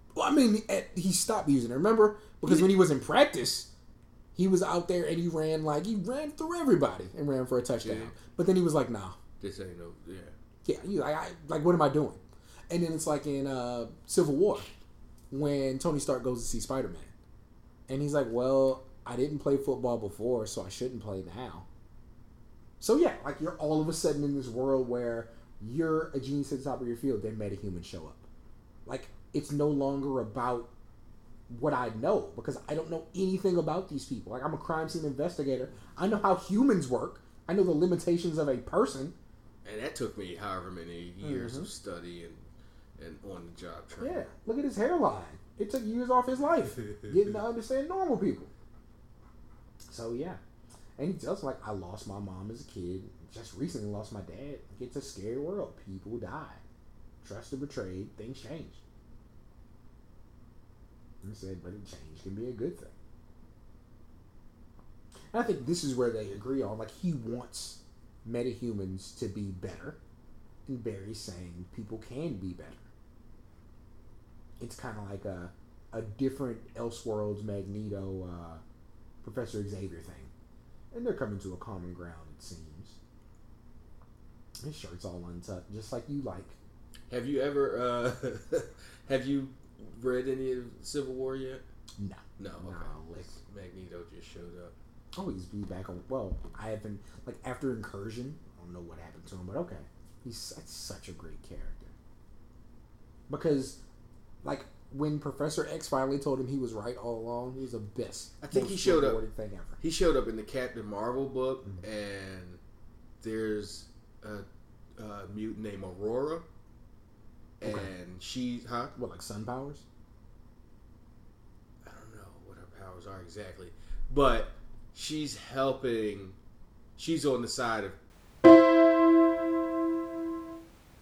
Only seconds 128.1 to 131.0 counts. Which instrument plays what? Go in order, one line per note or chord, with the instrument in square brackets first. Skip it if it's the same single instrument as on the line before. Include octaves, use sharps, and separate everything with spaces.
[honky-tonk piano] E4 C5